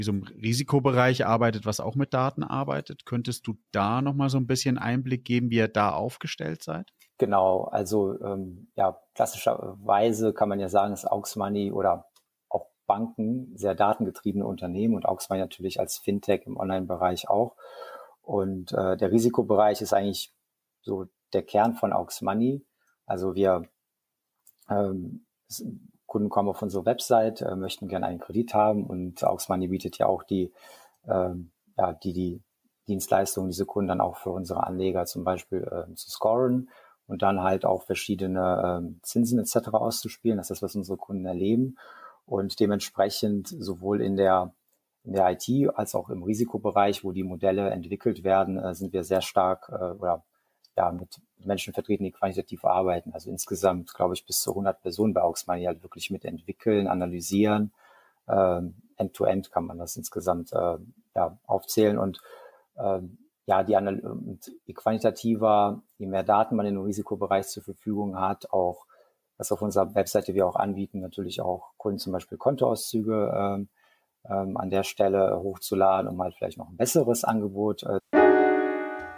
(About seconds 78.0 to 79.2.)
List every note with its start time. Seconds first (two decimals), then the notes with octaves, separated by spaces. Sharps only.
78.13 D4 D#4 F#4 G#4